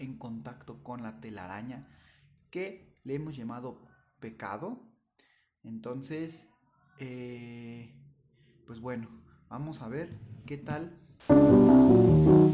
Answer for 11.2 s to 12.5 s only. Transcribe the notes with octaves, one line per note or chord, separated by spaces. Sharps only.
C#2 D4
B2 G3
C2
A#2 F#3
D#2
D#3 F#3